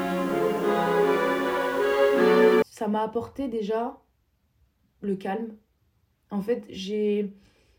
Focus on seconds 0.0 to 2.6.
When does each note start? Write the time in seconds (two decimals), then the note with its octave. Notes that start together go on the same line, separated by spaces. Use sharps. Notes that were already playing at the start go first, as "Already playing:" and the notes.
Already playing: F#3 C#4 F4
0.27 D3 F3 G#3
0.64 F3 G#3 C#4 G#4 B4
1.02 C#4 F#4 B4 D5
1.39 C#4 F#4 B4
1.78 C#4 G#4 C#5
2.15 F#3 B3 F#4 A4 D5